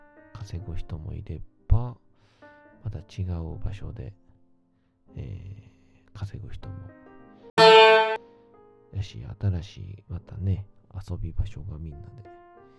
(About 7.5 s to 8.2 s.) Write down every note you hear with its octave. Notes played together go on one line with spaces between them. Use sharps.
A3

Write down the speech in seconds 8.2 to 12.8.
やし、新しいまたね、遊び場所がみんなで、